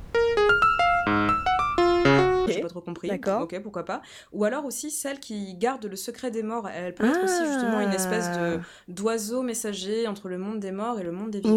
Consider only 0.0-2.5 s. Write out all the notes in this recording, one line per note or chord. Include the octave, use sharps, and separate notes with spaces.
A#4
G#4
F6
E6
F5
G#2
E6
F#5
D6
F4
C#3
F#4